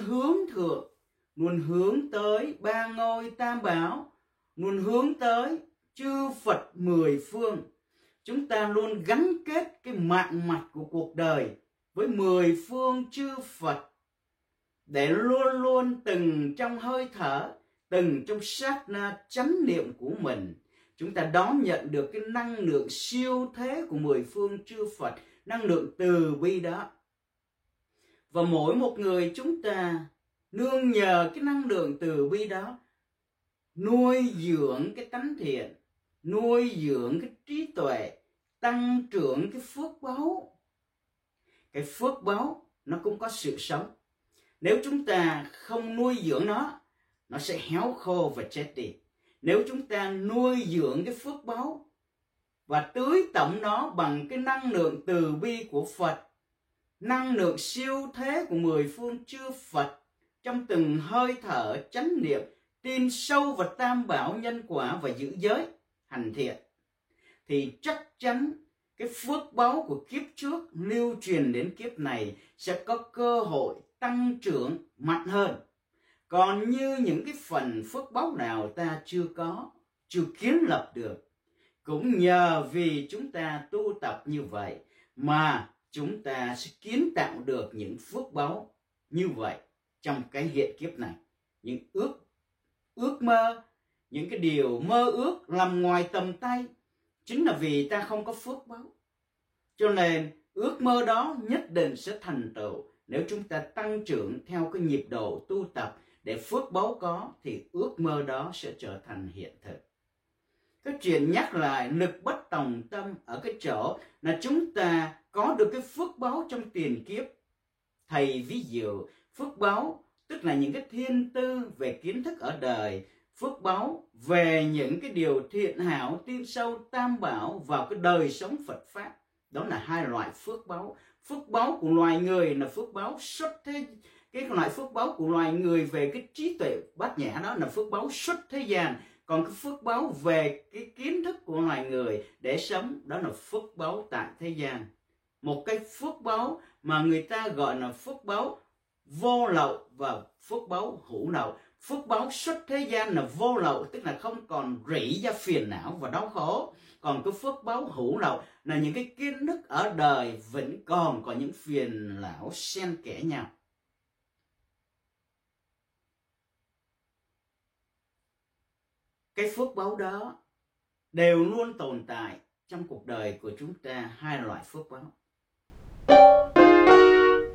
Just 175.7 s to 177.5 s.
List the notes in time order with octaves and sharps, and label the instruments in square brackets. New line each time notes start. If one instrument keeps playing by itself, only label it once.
[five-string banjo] C#4 D5 G5
[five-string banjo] D#4 G#4 [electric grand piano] F4 C5
[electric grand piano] F#4 A#4 F#5